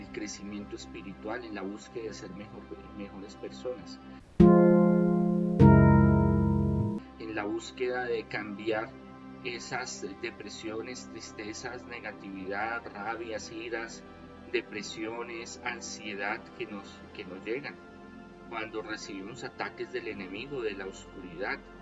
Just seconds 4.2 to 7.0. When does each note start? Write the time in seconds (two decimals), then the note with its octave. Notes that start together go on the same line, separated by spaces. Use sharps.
4.40 F3 G#3 F4
5.60 C#2 F#2 C#3 G#3 E4 A#4